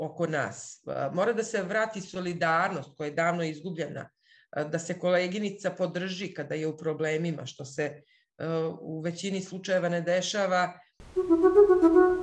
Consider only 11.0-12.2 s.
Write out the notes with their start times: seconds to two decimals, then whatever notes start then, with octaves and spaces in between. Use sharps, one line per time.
11.16 F#4
11.29 E4
11.42 F#4
11.55 G#4
11.68 F#4
11.82 E4
11.94 F#4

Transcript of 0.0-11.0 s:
oko nas. E, mora da se vrati solidarnost koja je davno izgubljena, e, da se koleginica podrži kada je u problemima, što se u većini slučajeva ne dešava